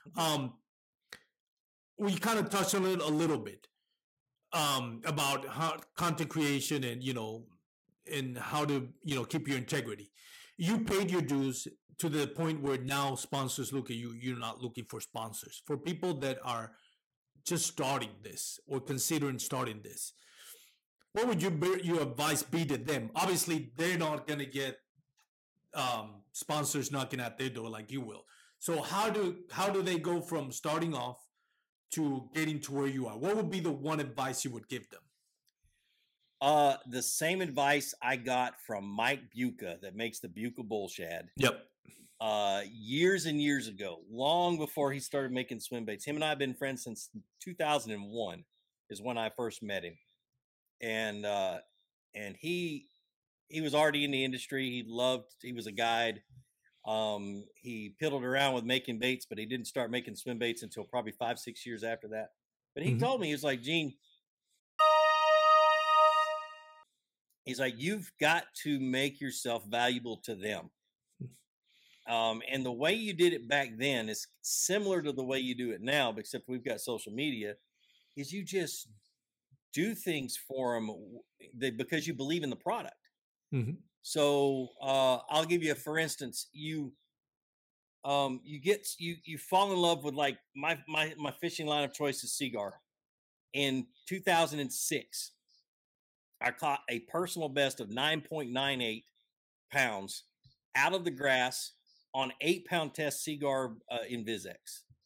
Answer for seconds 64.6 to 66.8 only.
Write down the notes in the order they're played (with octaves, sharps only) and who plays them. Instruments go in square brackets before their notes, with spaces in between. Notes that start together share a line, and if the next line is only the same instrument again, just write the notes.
[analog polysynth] D#5 A#5 [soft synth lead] D#6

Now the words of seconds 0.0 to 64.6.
Um, we kind of touched on it a little bit um, about how content creation and you know and how to you know keep your integrity you paid your dues to the point where now sponsors look at you you're not looking for sponsors for people that are just starting this or considering starting this what would your your advice be to them obviously they're not going to get um, sponsors knocking at their door like you will so how do how do they go from starting off to getting to where you are what would be the one advice you would give them uh, the same advice I got from Mike Bucca that makes the Bucca Bull Shad. Yep. Uh, years and years ago, long before he started making swim baits. Him and I have been friends since 2001 is when I first met him, and uh, and he he was already in the industry. He loved. He was a guide. Um, he piddled around with making baits, but he didn't start making swim baits until probably five six years after that. But he mm-hmm. told me he was like, Gene,